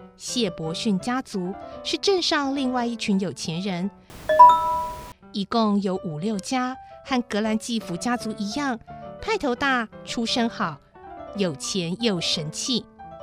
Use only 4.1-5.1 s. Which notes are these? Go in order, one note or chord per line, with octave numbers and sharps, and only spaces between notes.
D#5
B5
E6